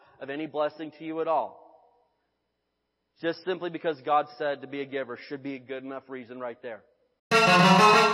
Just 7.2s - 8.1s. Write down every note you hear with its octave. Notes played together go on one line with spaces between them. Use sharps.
A3
F3
F3
F#3
G#3
A3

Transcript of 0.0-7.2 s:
of any blessing to you at all. Just simply because God said to be a giver should be a good enough reason right there.